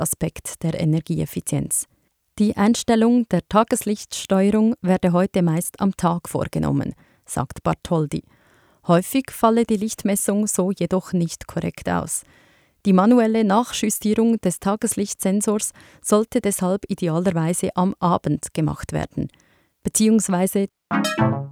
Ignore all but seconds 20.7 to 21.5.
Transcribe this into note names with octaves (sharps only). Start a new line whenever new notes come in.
F3 G3 G#3 C#4 D#4
D#5 E6 G#6 A#6
A2 C3 G3 A3 E4
C#3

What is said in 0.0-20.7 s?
Aspekt der Energieeffizienz. Die Einstellung der Tageslichtsteuerung werde heute meist am Tag vorgenommen, sagt Bartholdi. Häufig falle die Lichtmessung so jedoch nicht korrekt aus. Die manuelle Nachjustierung des Tageslichtsensors sollte deshalb idealerweise am Abend gemacht werden, beziehungsweise